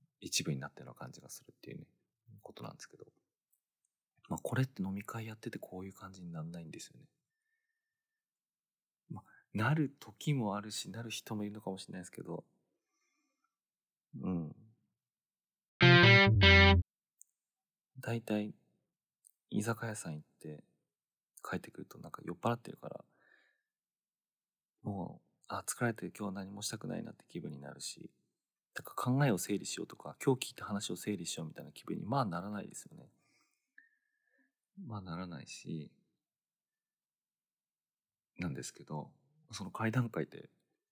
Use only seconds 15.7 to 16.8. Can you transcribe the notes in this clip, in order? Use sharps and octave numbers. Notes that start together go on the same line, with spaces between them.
C3 F3
A#2 G3
A2
G2
F2 G3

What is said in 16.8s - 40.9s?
大体、居酒屋さん行って帰ってくるとなんか酔っ払ってるから、もう、あ、疲れて今日は何もしたくないなって気分になるし、だか考えを整理しようとか、今日聞いた話を整理しようみたいな気分に、まあならないですよね。まあならないし、なんですけど、その会談会で、